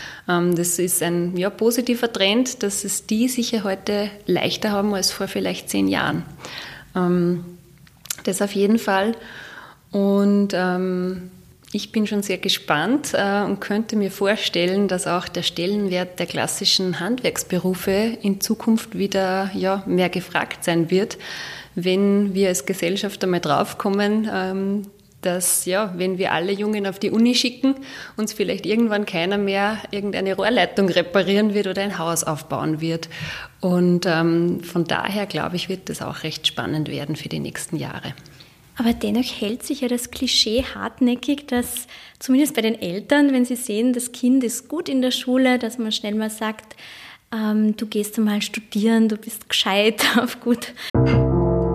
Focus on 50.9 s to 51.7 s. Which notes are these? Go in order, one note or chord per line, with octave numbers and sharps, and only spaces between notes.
C2
C2
F3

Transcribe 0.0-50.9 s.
Ähm, das ist ein ja, positiver Trend, dass es die sicher heute leichter haben als vor vielleicht zehn Jahren. Das auf jeden Fall. Und ähm, ich bin schon sehr gespannt äh, und könnte mir vorstellen, dass auch der Stellenwert der klassischen Handwerksberufe in Zukunft wieder ja, mehr gefragt sein wird, wenn wir als Gesellschaft einmal draufkommen, ähm, dass ja, wenn wir alle Jungen auf die Uni schicken, uns vielleicht irgendwann keiner mehr irgendeine Rohrleitung reparieren wird oder ein Haus aufbauen wird. Und ähm, von daher glaube ich, wird das auch recht spannend werden für die nächsten Jahre. Aber dennoch hält sich ja das Klischee hartnäckig, dass zumindest bei den Eltern, wenn sie sehen, das Kind ist gut in der Schule, dass man schnell mal sagt, ähm, du gehst einmal studieren, du bist gescheit auf gut